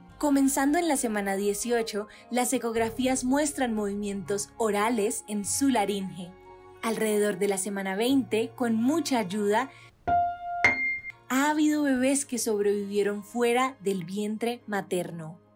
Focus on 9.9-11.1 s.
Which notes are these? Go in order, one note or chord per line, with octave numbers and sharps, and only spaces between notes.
F5
C7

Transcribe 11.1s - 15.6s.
ha habido bebés que sobrevivieron fuera del vientre materno.